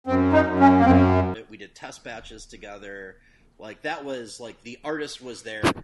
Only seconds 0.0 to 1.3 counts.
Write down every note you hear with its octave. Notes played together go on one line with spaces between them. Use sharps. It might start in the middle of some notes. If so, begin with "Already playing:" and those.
F#2 C4
D#4
F#2
C#4
A#3
F#2 C4